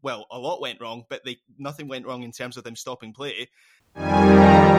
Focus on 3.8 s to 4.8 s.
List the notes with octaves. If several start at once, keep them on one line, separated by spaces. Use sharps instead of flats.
F2 D#3 G3 G#5
A#5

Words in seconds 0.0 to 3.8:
Well, a lot went wrong, but they nothing went wrong in terms of them stopping play.